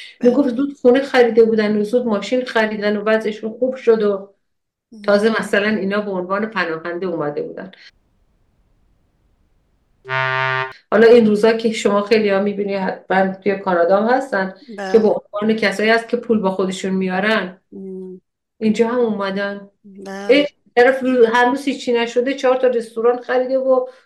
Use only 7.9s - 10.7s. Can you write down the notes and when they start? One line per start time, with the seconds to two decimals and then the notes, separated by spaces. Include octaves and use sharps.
10.07 C3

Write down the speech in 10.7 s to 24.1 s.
حالا این روزا که شما خیلی ها می‌بینی حتما توی کانادا هم هستن که به عنوان کسایی هست که پول با خودشون میارن. اینجا هم اومدن. بله. طرف هنوز هیچی نشده چهار تا رستوران خریده و